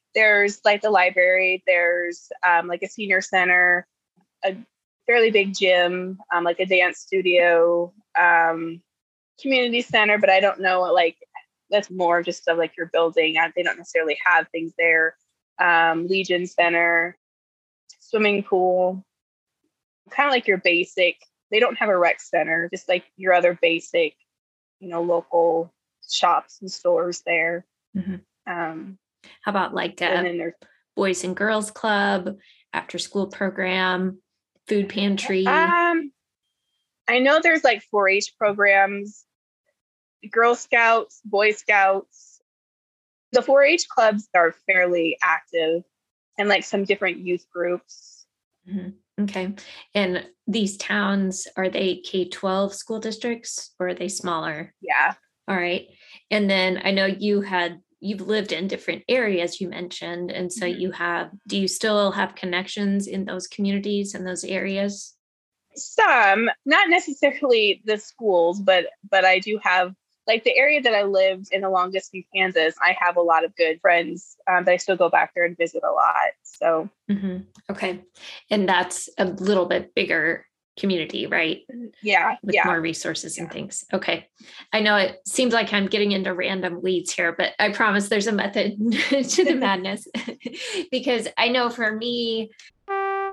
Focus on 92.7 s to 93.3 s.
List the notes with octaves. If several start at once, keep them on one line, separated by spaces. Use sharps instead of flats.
G4